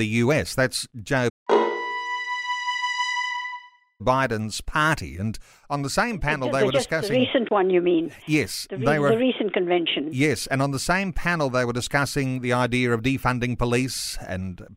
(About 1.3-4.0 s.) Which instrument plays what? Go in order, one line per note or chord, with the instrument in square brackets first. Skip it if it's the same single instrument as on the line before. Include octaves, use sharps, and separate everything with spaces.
[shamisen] F4 G#4 A#4 [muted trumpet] B5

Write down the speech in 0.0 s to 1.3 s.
the US. That's Joe